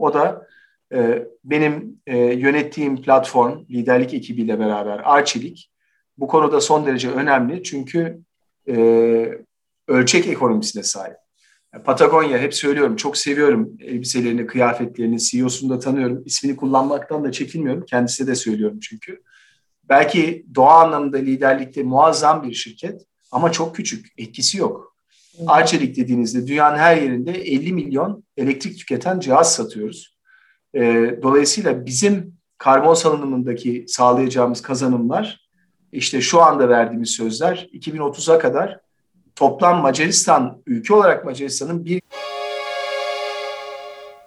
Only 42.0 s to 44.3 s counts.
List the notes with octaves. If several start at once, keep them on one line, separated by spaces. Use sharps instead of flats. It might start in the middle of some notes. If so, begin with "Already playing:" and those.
G#4 C#5 D5 F5